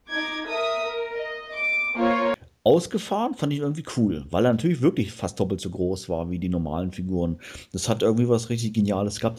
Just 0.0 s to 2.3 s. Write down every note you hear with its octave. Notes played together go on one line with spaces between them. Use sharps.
D#4 D6 G#6
A#4 E5 D#6
A#4
D#5
D6
A#3 F4 C5 C#5